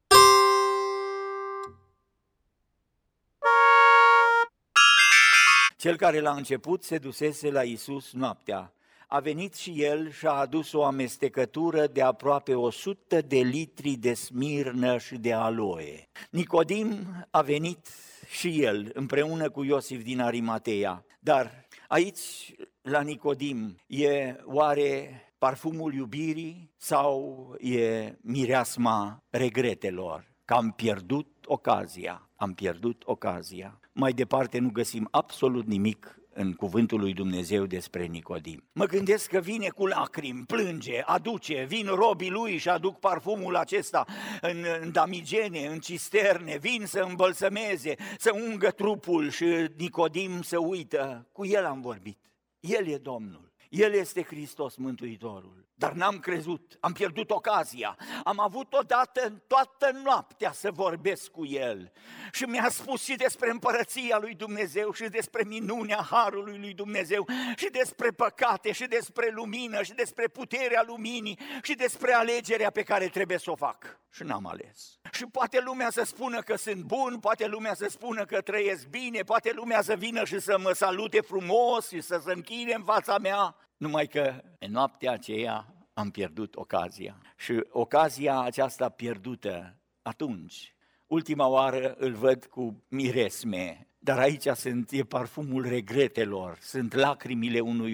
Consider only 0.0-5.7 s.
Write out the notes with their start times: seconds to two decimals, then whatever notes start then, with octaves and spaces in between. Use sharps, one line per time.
0.11 G4 C5
3.45 A#4 C#5
4.76 D6 E6 F6 G#6 D#7 F7
4.97 G6 C7 E7
5.11 D6 G6 A6 B6 C#7 D7
5.33 E6 G6 C7 D7 D#7 F7
5.47 C#6 D#6 C#7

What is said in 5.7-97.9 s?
Cel care la început se dusese la Isus noaptea a venit și el și a adus o amestecătură de aproape 100 de litri de smirnă și de aloe. Nicodim a venit și el împreună cu Iosif din Arimatea, dar aici la Nicodim e oare parfumul iubirii sau e mireasma regretelor? Că am pierdut ocazia, am pierdut ocazia. Mai departe nu găsim absolut nimic în cuvântul lui Dumnezeu despre Nicodim. Mă gândesc că vine cu lacrimi, plânge, aduce, vin robii lui și aduc parfumul acesta în, în damigene, în cisterne, vin să îmbălsămeze, să ungă trupul și Nicodim să uită. Cu el am vorbit. El e Domnul. El este Hristos Mântuitorul. Dar n-am crezut, am pierdut ocazia. Am avut odată toată noaptea să vorbesc cu El și mi-a spus și despre împărăția lui Dumnezeu și despre minunea Harului lui Dumnezeu și despre păcate și despre lumină și despre puterea luminii și despre alegerea pe care trebuie să o fac. Și n-am ales. Și poate lumea să spună că sunt bun, poate lumea să spună că trăiesc bine, poate lumea să vină și să mă salute frumos și să se închine în fața mea, numai că în noaptea aceea am pierdut ocazia. Și ocazia aceasta pierdută atunci, ultima oară îl văd cu miresme dar aici sunt, e parfumul regretelor, sunt lacrimile unui